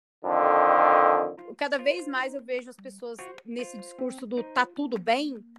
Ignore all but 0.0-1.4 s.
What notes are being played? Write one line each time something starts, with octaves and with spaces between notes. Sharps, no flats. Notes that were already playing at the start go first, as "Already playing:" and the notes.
F2 D3 D#3